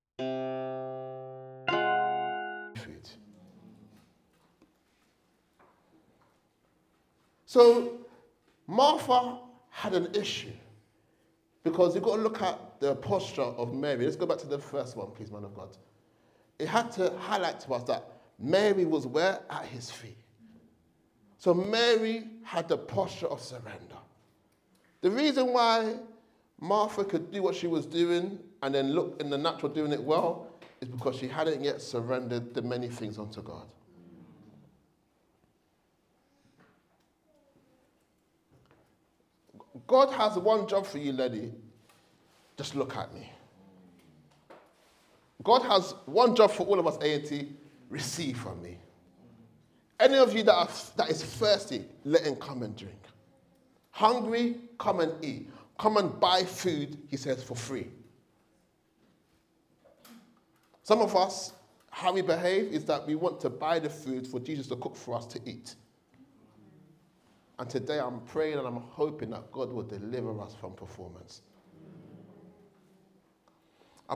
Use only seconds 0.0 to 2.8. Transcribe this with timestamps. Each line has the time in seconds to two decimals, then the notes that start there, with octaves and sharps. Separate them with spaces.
0.19 C3
1.68 G#3 F4 F5 F#5 C6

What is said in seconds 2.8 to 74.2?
food. So Martha had an issue because you've got to look at the posture of Mary. Let's go back to the first one, please, man of God. It had to highlight to us that Mary was where? At his feet. So Mary had the posture of surrender. The reason why Martha could do what she was doing and then look in the natural doing it well is because she hadn't yet surrendered the many things unto God. God has one job for you, lady. Just look at me. God has one job for all of us, A&T. Receive from me. Any of you that, are, that is thirsty, let him come and drink. Hungry, come and eat. Come and buy food, he says, for free. Some of us, how we behave is that we want to buy the food for Jesus to cook for us to eat. And today I'm praying and I'm hoping that God will deliver us from performance. I